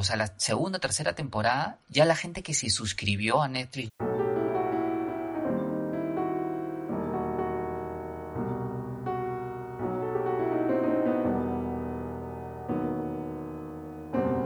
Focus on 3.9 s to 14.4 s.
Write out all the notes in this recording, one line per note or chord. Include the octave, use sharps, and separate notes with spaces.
B1 A2 F#3 A4
G4
E4
E4
F#4
E4
E4
D#4
D#2 D#3 G3 C4
D#4
E4
F#4
E1 D#2 D#3 G3
F#4
F#4
C2 B2 G3
F#4
B1 B2 F#3
A4
G4
F#4
E4
D#4
C4
D#4
C4
B3
E1 E2 B2 G3
E1 D#2 D#3 F#3 B3
F#1 E2 B2 G3 C4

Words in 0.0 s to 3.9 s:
O sea, la segunda o tercera temporada, ya la gente que se suscribió a Netflix